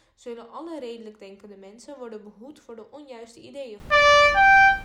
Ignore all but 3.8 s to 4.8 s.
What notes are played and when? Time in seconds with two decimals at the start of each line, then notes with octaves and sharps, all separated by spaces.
3.92 D5
4.36 G5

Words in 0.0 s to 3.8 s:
zullen alle redelijk denkende mensen worden behoed voor de onjuiste ideeën